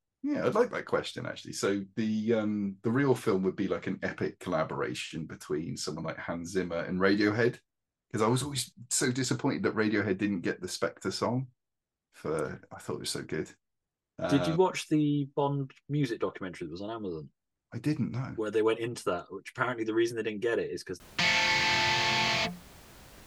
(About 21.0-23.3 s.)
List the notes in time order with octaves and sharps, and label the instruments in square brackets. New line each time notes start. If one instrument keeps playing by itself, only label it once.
[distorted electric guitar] F3 A3